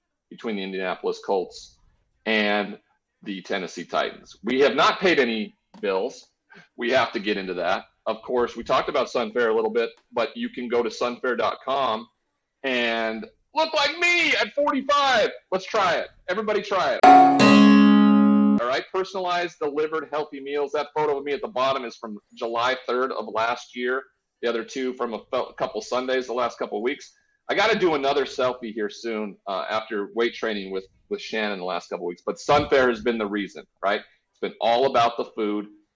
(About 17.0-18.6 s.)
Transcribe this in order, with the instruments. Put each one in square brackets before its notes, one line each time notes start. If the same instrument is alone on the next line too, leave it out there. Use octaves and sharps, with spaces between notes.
[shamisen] C#3 F3 F#5
[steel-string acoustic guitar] G#3 C#4